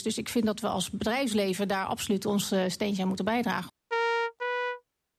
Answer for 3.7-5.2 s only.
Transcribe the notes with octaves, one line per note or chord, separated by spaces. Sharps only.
A#4
B4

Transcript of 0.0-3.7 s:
Dus ik vind dat we als bedrijfsleven daar absoluut ons steentje aan moeten bijdragen.